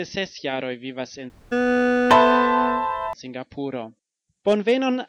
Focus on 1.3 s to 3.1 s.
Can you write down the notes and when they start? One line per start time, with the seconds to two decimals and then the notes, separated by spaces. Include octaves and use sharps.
1.52 B3
2.11 A4 B4 C5 E5 A5 B5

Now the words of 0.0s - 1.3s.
ses jaroi vivas in